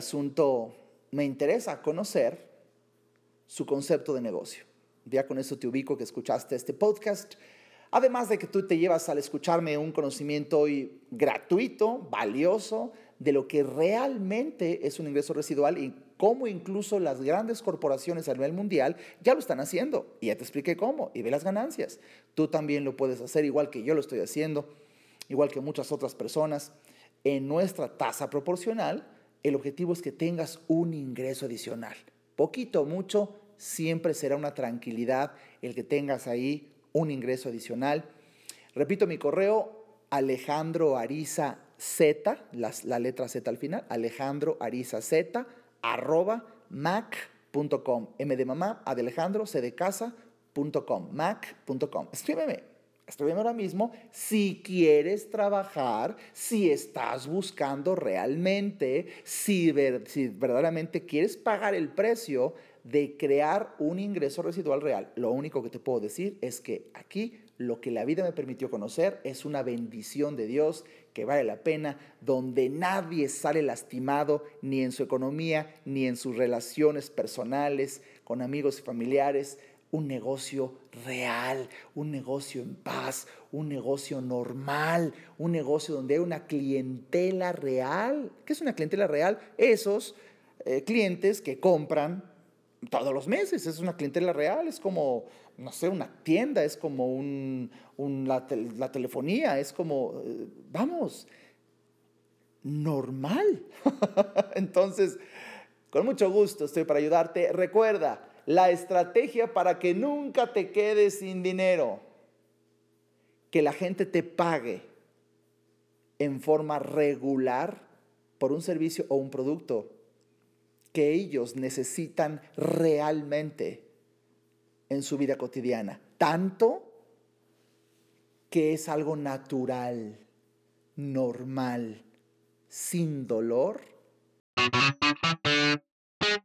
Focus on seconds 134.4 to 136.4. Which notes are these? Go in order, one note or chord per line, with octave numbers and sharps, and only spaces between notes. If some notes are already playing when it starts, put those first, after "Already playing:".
B2
B2
C#3
D3
E3
D3
G#3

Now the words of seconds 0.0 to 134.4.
asunto me interesa conocer su concepto de negocio. Ya con eso te ubico que escuchaste este podcast. Además de que tú te llevas al escucharme un conocimiento gratuito, valioso, de lo que realmente es un ingreso residual y cómo incluso las grandes corporaciones a nivel mundial ya lo están haciendo. Y ya te expliqué cómo y ve las ganancias. Tú también lo puedes hacer igual que yo lo estoy haciendo, igual que muchas otras personas, en nuestra tasa proporcional el objetivo es que tengas un ingreso adicional. Poquito o mucho, siempre será una tranquilidad el que tengas ahí un ingreso adicional. Repito mi correo, Alejandro Z, la, letra Z al final, Alejandro Ariza Z, arroba mac.com. M de mamá, A Alejandro, C de casa.com, mac.com. Escríbeme, Escríbeme ahora mismo si quieres trabajar, si estás buscando realmente, si, verdaderamente quieres pagar el precio de crear un ingreso residual real. Lo único que te puedo decir es que aquí lo que la vida me permitió conocer es una bendición de Dios que vale la pena, donde nadie sale lastimado ni en su economía, ni en sus relaciones personales, con amigos y familiares un negocio real, un negocio en paz, un negocio normal, un negocio donde hay una clientela real. ¿Qué es una clientela real? Esos eh, clientes que compran todos los meses, es una clientela real, es como, no sé, una tienda, es como un, la, telefonía, es como, eh, vamos, normal. Entonces, con mucho gusto estoy para ayudarte. Recuerda, la estrategia para que nunca te quedes sin dinero. Que la gente te pague en forma regular por un servicio o un producto que ellos necesitan realmente en su vida cotidiana. Tanto que es algo natural, normal, sin dolor,